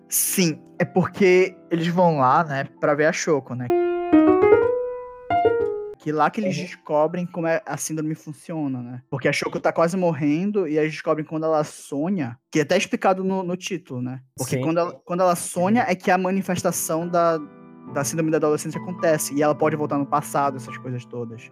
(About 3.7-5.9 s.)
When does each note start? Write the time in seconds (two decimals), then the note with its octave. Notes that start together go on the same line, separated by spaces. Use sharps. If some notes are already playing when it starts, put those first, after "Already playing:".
Already playing: F4
4.13 D#4
4.27 F#4
4.42 G#4
4.52 A#4
4.62 B4
5.30 F5
5.45 A#4
5.60 G#4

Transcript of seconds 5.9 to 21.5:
Que lá que eles Uhum. descobrem como é a síndrome funciona, né? Porque a Shoko tá quase morrendo e eles descobrem quando ela sonha, que é até explicado no, no título, né? Porque Sim. quando ela, quando ela sonha é que a manifestação da, da síndrome da adolescência acontece e ela pode voltar no passado, essas coisas todas.